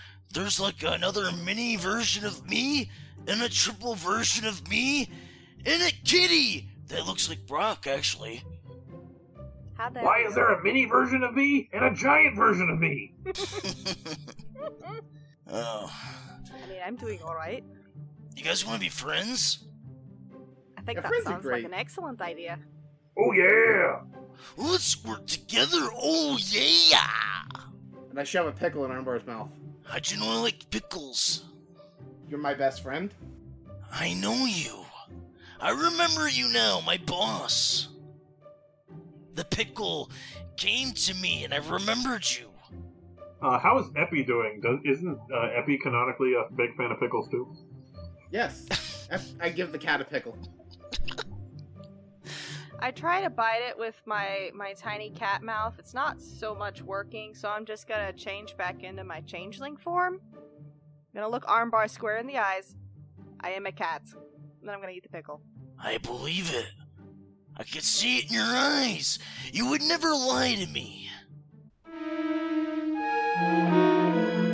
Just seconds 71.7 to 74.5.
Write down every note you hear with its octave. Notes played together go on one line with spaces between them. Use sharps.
D#4 E4
A#4 G#5
F3 E4 F4
D#4 F#4
F3 A3 B4 G#6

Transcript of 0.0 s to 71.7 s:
There's like another mini version of me, and a triple version of me, and a kitty that looks like Brock, actually. How that Why is there a mini version of me and a giant version of me? oh. I mean, I'm doing all right. You guys want to be friends? I think Yeah, that sounds like an excellent idea. Oh yeah! Let's work together. Oh yeah! And I shove a pickle in Armbar's mouth. How'd you know I like pickles? You're my best friend? I know you. I remember you now, my boss. The pickle came to me and I remembered you. Uh, how is Epi doing? Does, isn't uh, Epi canonically a big fan of pickles too? Yes. I- I give the cat a pickle. I try to bite it with my my tiny cat mouth. It's not so much working, so I'm just gonna change back into my changeling form. I'm gonna look Armbar square in the eyes. I am a cat. And then I'm gonna eat the pickle. I believe it. I could see it in your eyes. You would never lie to me.